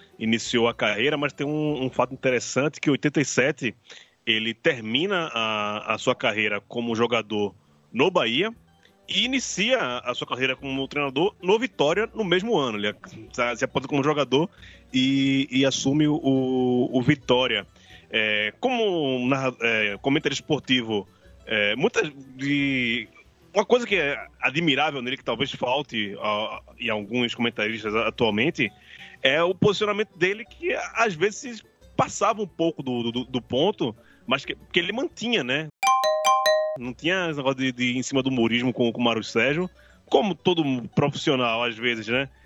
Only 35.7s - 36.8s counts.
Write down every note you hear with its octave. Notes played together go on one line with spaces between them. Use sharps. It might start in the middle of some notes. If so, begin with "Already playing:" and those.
G5 C6
D#5
G5 C6
D#5